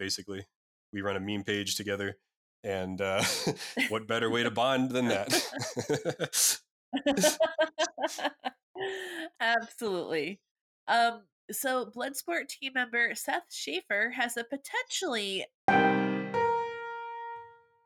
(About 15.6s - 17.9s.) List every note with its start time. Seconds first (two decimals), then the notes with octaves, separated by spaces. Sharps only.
15.68 C3 D#3 G3 G5
16.34 A#4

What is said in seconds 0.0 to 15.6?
Basically, we run a meme page together and uh, what better way to bond than that? Absolutely. Um, so, Bloodsport team member Seth Schaefer has a potentially